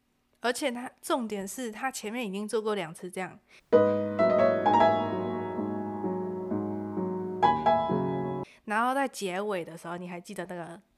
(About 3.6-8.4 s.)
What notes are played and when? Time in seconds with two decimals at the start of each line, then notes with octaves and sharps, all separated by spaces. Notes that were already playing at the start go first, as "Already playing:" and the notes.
3.73 G#2 B4 D#5
4.19 F#3 E5
4.30 D#5
4.38 C#5 E5
4.66 G#2 G#5
4.73 A#5
4.80 E5 G#5
5.12 F#3
5.57 G#2
6.04 F#3
6.51 G#2
6.97 F#3
7.43 D#2 G#5 B5
7.66 E5 G#5
7.89 C#3 F#3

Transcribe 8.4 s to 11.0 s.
然后在结尾的时候，你还记得那个